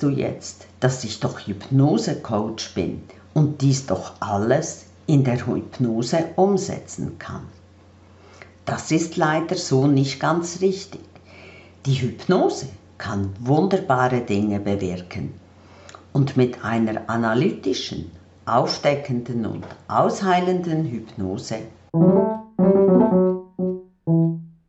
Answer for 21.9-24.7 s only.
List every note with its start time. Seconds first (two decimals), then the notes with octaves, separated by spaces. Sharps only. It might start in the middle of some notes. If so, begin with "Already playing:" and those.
21.94 E3
22.01 F#3
22.08 G3
22.15 A3
22.59 F#3
22.63 G3
22.75 G3
22.88 F#3
22.95 B3
23.00 A3
23.11 F#3
23.59 F#3
24.07 E3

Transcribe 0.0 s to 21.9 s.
du jetzt, dass ich doch Hypnose-Coach bin und dies doch alles in der Hypnose umsetzen kann. Das ist leider so nicht ganz richtig. Die Hypnose kann wunderbare Dinge bewirken und mit einer analytischen aufdeckenden und ausheilenden Hypnose